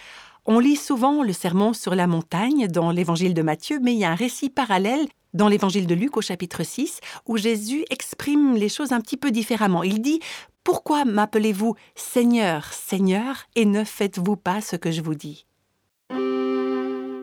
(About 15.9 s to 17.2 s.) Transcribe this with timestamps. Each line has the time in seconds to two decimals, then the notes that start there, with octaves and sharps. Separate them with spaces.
16.10 C4 G4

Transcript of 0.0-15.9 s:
On lit souvent le sermon sur la montagne dans l'évangile de Matthieu, mais il y a un récit parallèle dans l'évangile de Luc au chapitre 6 où Jésus exprime les choses un petit peu différemment. Il dit pourquoi m'appelez-vous Seigneur, Seigneur, et ne faites-vous pas ce que je vous dis?